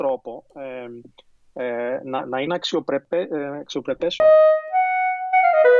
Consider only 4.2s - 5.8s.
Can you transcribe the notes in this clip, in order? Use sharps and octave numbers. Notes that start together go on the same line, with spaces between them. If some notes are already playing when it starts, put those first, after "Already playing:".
Already playing: D#5
F#5
F#5
F5
D#5
B4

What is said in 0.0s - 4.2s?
τρόπο ε, ε, να, να είναι αξιοπρεπέ, ε, αξιοπρεπές